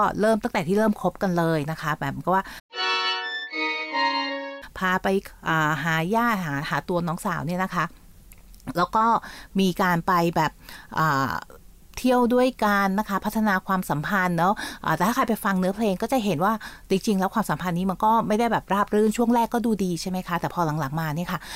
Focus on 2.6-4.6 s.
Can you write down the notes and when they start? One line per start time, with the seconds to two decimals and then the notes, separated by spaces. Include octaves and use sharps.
2.76 F#4 A#4 C#6 E6 F#6 A6
3.20 A6
3.53 D#4 A#4 D#6 B6 C#7
3.91 C#4 A#5 C6 C7
4.27 C#5